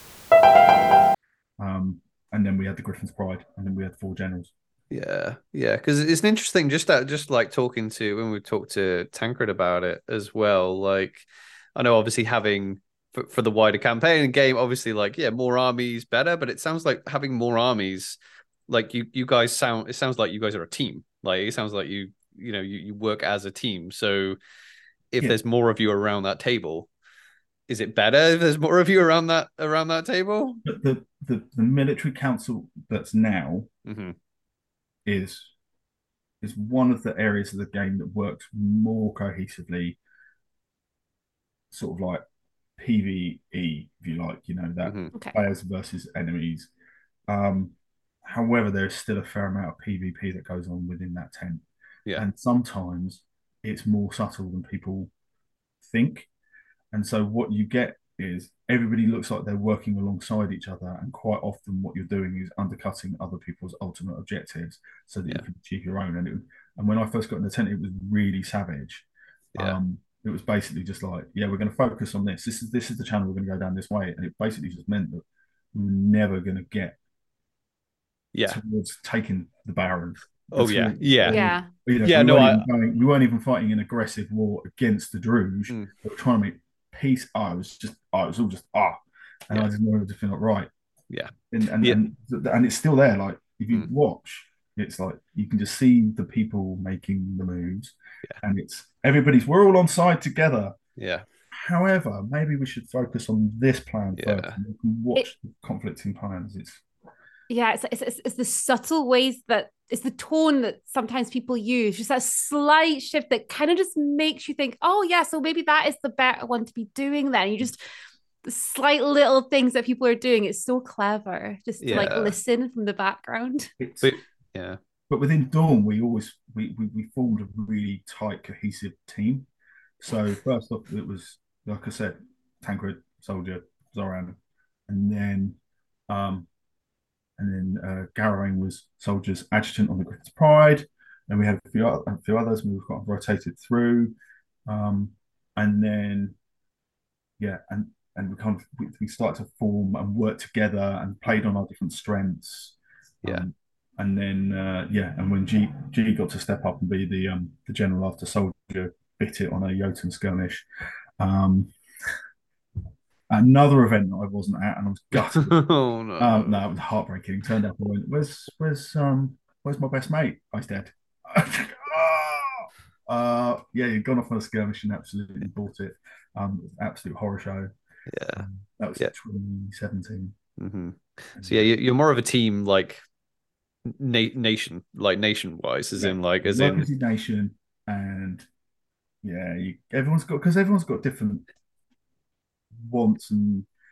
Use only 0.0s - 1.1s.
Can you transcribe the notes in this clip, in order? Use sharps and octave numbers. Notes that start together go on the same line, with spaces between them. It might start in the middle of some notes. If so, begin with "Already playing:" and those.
E5
G5
F5
G5
G5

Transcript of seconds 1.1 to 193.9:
Um, and then we had the Gryphon's Pride, and then we had four generals. Yeah, yeah, because it's an interesting. Just that, just like talking to when we talked to Tancred about it as well. Like, I know obviously having for, for the wider campaign and game. Obviously, like yeah, more armies better, but it sounds like having more armies, like you you guys sound. It sounds like you guys are a team. Like it sounds like you you know you, you work as a team. So if Yeah. there's more of you around that table, is it better if there's more of you around that around that table? But the, the the military council that's now hmm is is one of the areas of the game that works more cohesively, sort of like PVE, if you like, you know, that hmm Okay. players versus enemies. Um, however, there's still a fair amount of PvP that goes on within that tent. Yeah. And sometimes it's more subtle than people think. And so what you get is everybody looks like they're working alongside each other. And quite often what you're doing is undercutting other people's ultimate objectives so that Yeah. you can achieve your own. And it, and when I first got in the tent, it was really savage. Yeah. Um, it was basically just like, yeah, we're going to focus on this. This is this is the channel we're going to go down this way, and it basically just meant that we were never going to get Yeah. towards taking the Barrens. Oh yeah. Yeah. Yeah. You know, Yeah, we, no, weren't I- even going, we weren't even fighting an aggressive war against the Druj. Mm. We were trying to make peace. I was just, I was all just ah, and I didn't wanted to feel like right. Yeah. and and, Yeah. and and it's still there. Like if you Mm. watch, it's like you can just see the people making the moves, Yeah. and it's everybody's. We're all on side together. Yeah. However, maybe we should focus on this plan Yeah. first. And we can watch the conflicting plans. It's Yeah, it's, it's it's it's the subtle ways that it's the tone that sometimes people use, just that slight shift that kind of just makes you think, oh yeah, so maybe that is the better one to be doing. Then you just slight little things that people are doing. It's so clever, just to like listen from the background. it's. But- Yeah. but within Dawn, we always we, we we formed a really tight, cohesive team. So first off, it was like I said, Tancred, Soldier, Zoran, and then um, and then uh, Garrowing was Soldier's adjutant on the Gryphon's Pride. And we had a few, a few others we've got rotated through, um, and then yeah, and and we kind of we, we started to form and work together and played on our different strengths. Yeah. Um, and then uh, yeah, and when G G got to step up and be the um the general after Soldier bit it on a Jotun skirmish. Um, another event that I wasn't at, and I was gutted. oh no. um, no, it was heartbreaking. Turned up and went, "Where's where's um where's my best mate?" I was dead. uh, yeah, you'd gone off on a skirmish and absolutely bought it. Um, it was an absolute horror show. Yeah. Um, that was Yeah. 2017. hmm So yeah, you're more of a team like na- nation, like nation wise, as Yeah. in like as Work in a nation, and yeah, you, everyone's got because everyone's got different wants and